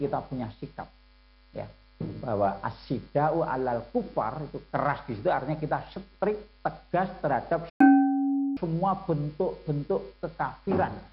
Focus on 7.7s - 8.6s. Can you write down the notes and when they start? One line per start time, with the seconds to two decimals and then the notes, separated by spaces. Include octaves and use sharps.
7.80 C#4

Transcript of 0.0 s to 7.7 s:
kita punya sikap ya bahwa asidau alal kufar itu keras di situ artinya kita strik tegas terhadap